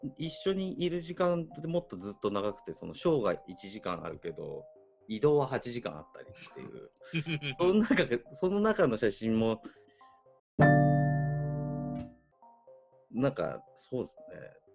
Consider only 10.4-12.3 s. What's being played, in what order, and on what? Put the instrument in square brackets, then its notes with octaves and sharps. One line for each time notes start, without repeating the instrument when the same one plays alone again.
[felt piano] B1 D3 D5 F5 A6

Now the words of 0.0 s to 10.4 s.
一緒にいる時間ってもっとずっと長くて、そのショーが1 時間あるけど、移動は8時間あったりっていう。その中で、その中の写真も、